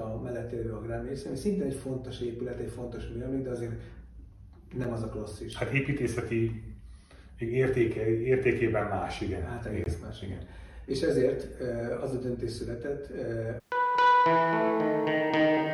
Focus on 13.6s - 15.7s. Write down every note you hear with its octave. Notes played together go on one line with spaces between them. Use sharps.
B4
B4
E3
A3
D#3
D#3
D#3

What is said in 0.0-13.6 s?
a mellett élő agrárművészet, ami szintén egy fontos épület, egy fontos műemlék, de azért nem az a klasszis. Hát építészeti értéke, értékében más, igen. Hát egész más, igen. És ezért eh, az a döntés született, eh,